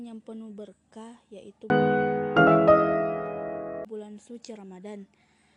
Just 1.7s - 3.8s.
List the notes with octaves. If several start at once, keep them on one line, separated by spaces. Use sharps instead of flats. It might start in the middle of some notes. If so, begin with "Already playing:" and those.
Already playing: D#3 G#3 B3 F#5 F#6
E3 G#3 C#4 F5 F6
E5 E6
D#5 D#6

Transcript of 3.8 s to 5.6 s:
bulan suci Ramadan.